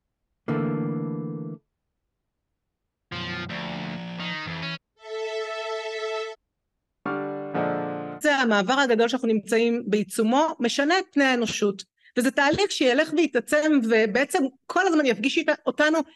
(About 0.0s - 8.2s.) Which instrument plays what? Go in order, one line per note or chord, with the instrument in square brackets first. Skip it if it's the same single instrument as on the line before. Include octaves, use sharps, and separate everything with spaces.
[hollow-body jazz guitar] D3 E3 A3 A#3
[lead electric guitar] F#2 B2 [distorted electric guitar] F3
[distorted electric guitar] D2 [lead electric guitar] F3 D5
[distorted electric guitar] D#3
[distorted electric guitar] F2 [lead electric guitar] E3 E5
[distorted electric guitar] C#4
[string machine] A4 E5
[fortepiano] D3 G3 D4 C#6 D6 F6
A#2 D3 F3 G#3 D4 A4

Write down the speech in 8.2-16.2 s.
זה, המעבר הגדול שאנחנו נמצאים בעיצומו משנה את פני האנושות, וזה תהליך שילך ויתעצם ובעצם כל הזמן יפגיש אותנו